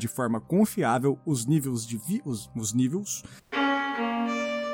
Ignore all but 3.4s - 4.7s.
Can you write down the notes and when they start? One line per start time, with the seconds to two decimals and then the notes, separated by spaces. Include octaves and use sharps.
3.52 C#4
3.94 A#3
4.27 D5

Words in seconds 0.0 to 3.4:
de forma confiável os níveis de vi os, os níveis,